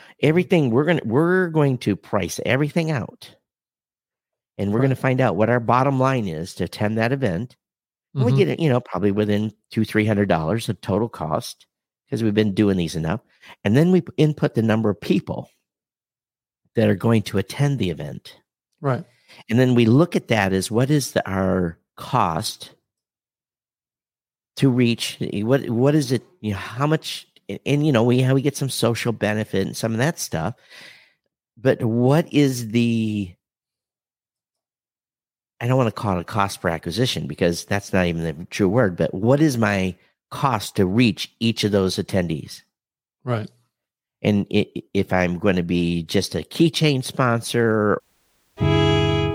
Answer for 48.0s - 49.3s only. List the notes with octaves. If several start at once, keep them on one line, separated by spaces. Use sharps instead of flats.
D#1 G2 D3 E4 G#4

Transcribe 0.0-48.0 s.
Everything we're going to we're going to price everything out and we're Right. going to find out what our bottom line is to attend that event and We mm-hmm. get it, you know, probably within two, three hundred dollars of total cost because we've been doing these enough. And then we input the number of people that are going to attend the event. Right. And then we look at that as what is the, our cost to reach eh, what what is it, you know, how much and, and, you know, we how we get some social benefit and some of that stuff. But what is the I don't want to call it a cost per acquisition because that's not even the true word, but what is my cost to reach each of those attendees? Right. And if I'm going to be just a keychain sponsor,